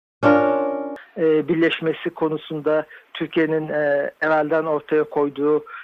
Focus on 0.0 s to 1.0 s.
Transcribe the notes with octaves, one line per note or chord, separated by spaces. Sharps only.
C#4 D4 F4 A#4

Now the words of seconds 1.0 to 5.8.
e, birleşmesi konusunda Türkiye'nin e, evvelden ortaya koyduğu